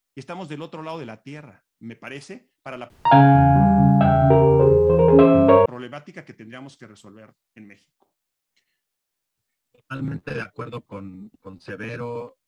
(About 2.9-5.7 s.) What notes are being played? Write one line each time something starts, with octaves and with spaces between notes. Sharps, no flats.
A#5
C#3 F5 G#5
E2
G3
C#3
E2 E5 G5
C#3
G4 A#4
E2
G#4 C5
E2
E3 C5
A#4
C#4 G#4 C5
C5 E5
G2
A#4 C#5